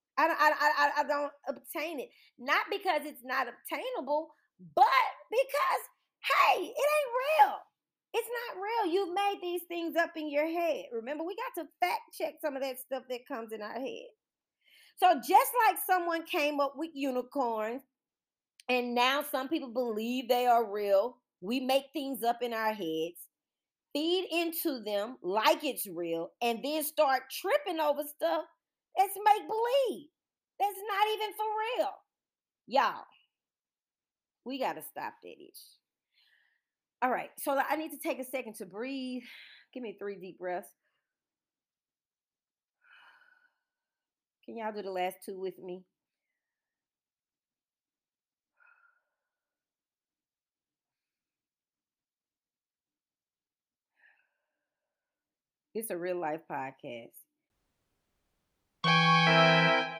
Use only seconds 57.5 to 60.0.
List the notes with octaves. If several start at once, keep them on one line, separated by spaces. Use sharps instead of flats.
E3 G5 G#5 C#6
C4 E4 A#4 E5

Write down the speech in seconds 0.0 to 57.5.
I don't, I, I, I don't obtain it. Not because it's not obtainable, but because, hey, it ain't real. It's not real. You've made these things up in your head. Remember, we got to fact check some of that stuff that comes in our head. So, just like someone came up with unicorns and now some people believe they are real. We make things up in our heads, feed into them like it's real, and then start tripping over stuff that's make believe. That's not even for real. Y'all, we got to stop that ish. All right, so I need to take a second to breathe. Give me three deep breaths. Can y'all do the last two with me? It's a real life podcast.